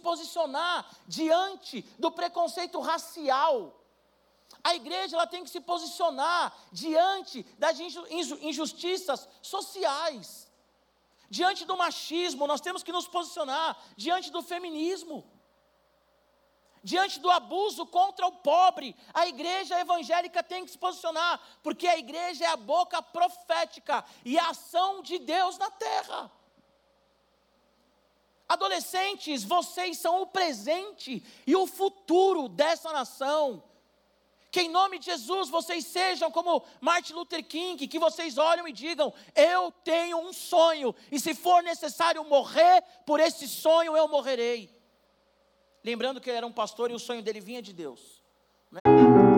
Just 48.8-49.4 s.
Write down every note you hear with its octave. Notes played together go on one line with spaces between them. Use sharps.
C2 G#4
B2
G3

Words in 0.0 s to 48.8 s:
posicionar diante do preconceito racial a igreja ela tem que se posicionar diante das injustiças sociais. Diante do machismo, nós temos que nos posicionar diante do feminismo. Diante do abuso contra o pobre, a igreja evangélica tem que se posicionar, porque a igreja é a boca profética e a ação de Deus na terra. Adolescentes, vocês são o presente e o futuro dessa nação. Que em nome de Jesus vocês sejam como Martin Luther King, que vocês olham e digam: Eu tenho um sonho, e se for necessário morrer por esse sonho, eu morrerei. Lembrando que ele era um pastor e o sonho dele vinha de Deus, não